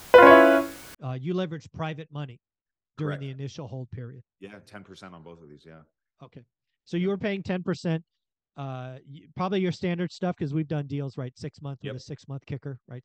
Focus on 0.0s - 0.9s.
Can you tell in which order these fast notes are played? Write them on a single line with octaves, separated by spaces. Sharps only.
B4 F4 C#4 C#5 E4